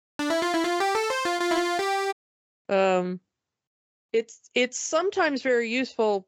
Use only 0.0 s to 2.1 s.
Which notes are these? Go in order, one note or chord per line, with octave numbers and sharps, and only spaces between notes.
D4
E4
F4
E4
F4
G4
A4
C5
F4
F4
E4
F4
G4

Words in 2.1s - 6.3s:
Um it's it's sometimes very useful,